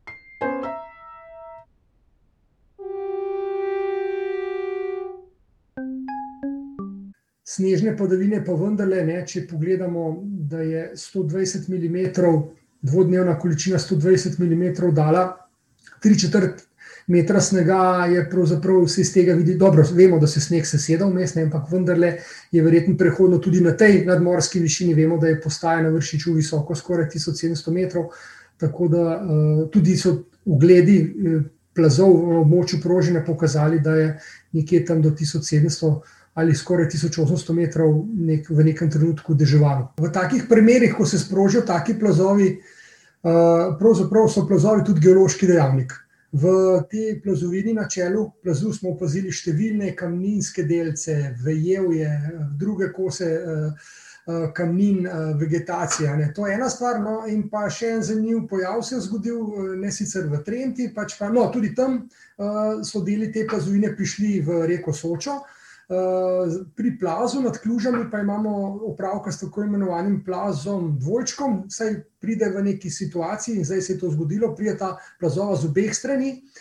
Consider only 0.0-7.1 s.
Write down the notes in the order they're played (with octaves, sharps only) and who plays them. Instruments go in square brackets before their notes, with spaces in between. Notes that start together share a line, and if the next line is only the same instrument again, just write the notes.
[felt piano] C7
B3 C#4 C5 G#5
E5 A#5 E6
[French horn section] F#4 G4
[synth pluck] C4
G#5
C#4
G3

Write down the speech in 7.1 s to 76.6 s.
snežne padavine, pa vendarle, ne, če pogledamo, da je 120 mm, dvodnevna količina 120 mm dala, tri četrt metra snega, je pravzaprav vse iz tega vidi. Dobro, vemo, da se sneg seseda v mest, ampak vendarle je verjetno prehodno tudi na tej nadmorski višini. Vemo, da je postaja na vršiču visoko skoraj 1700 metrov. Tako da uh, tudi so ugledi eh, plazov v območju prožene pokazali, da je nekje tam do 1700 ali skoraj 1800 metrov nek, v nekem trenutku deževalo. V takih primerih, ko se sprožijo taki plazovi, uh, pravzaprav so plazovi tudi geološki dejavnik. V tej plazovini na čelu plazu smo opazili številne kamninske delce, vejevje, druge kose. Uh, Eh, kamnin, eh, vegetacija. Ne. To je ena stvar. No, in pa še en zanimiv pojav se je zgodil, eh, ne sicer v Trenti, pač pa no, tudi tam so deli te plazovine prišli v reko Sočo. Pri plazu nad Klužami pa imamo opravka s tako imenovanim plazom dvojčkom, saj pride v neki situaciji in zdaj se je to zgodilo, pride ta plazova z obeh strani,